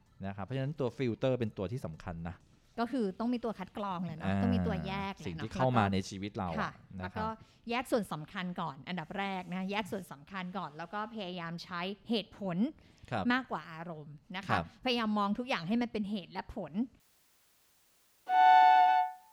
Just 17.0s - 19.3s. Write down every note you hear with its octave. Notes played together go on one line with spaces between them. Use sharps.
F#5 A5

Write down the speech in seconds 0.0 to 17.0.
นะครับเพราะฉะนั้นตัวฟิลเตอร์เป็นตัวที่สำคัญนะก็คือต้องมีตัวคัดกรองแหละเนาะต้องมีตัวแยกแหละสิ่งที่นะเข้ามาแล้วก็ในชีวิตเราค่ะอะแล้นะวครัก็บแยกส่วนสำคัญก่อน อันดับแรกนะแยกส่วนสำคัญก่อน แล้วก็พยายามใช้เหตุผลครับมากกว่าอารมณ์นะครัคะบพยายามมองทุกอย่างให้มันเป็นเหตุและผล